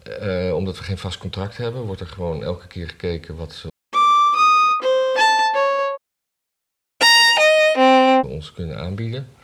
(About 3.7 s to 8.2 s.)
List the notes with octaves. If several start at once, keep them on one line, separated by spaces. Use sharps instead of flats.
D6
D#6
C5
A5
C#5
A#5
D#5
C4